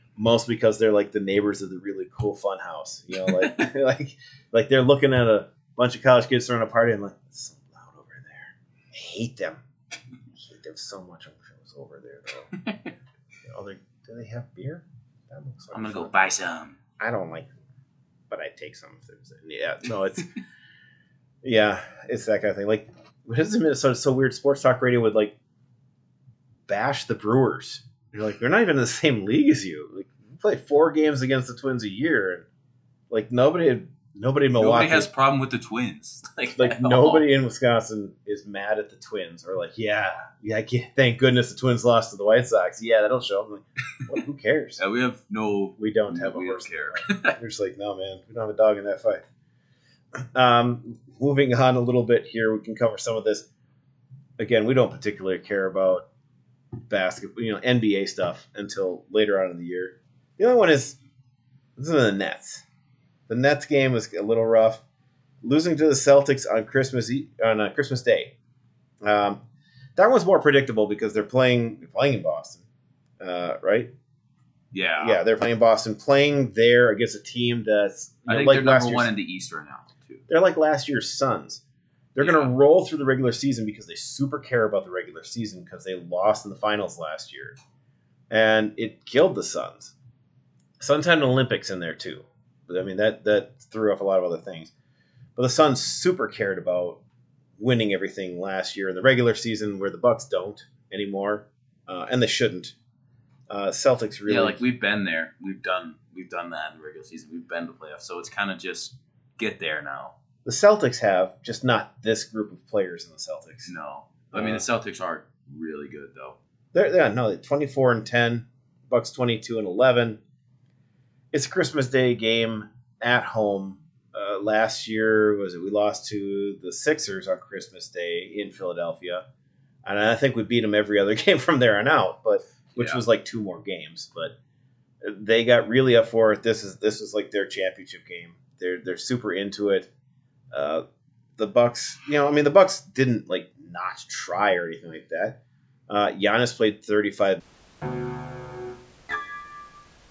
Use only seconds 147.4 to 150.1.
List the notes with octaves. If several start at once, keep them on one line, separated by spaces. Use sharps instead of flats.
D2 B2
D6 G#6 A6 B6